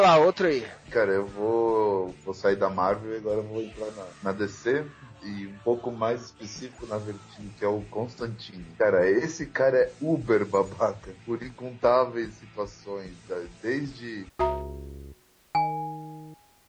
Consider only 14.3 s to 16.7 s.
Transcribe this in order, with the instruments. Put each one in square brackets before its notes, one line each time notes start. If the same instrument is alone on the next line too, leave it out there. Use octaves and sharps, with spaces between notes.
[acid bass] C#2 [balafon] F#4 E5 A#5
[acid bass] D#3 [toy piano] G#5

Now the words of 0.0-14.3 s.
lá, outro aí. Cara, eu vou, vou sair da Marvel e agora eu vou entrar na, na DC e um pouco mais específico na Vertigo, que é o Constantine. Cara, esse cara é uber babaca por incontáveis situações, tá? desde